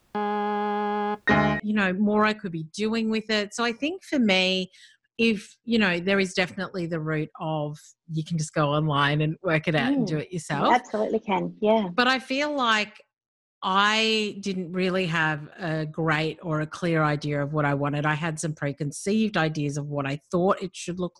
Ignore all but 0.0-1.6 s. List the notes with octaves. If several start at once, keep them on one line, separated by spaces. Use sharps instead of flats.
G#3
D2 G#3 A#6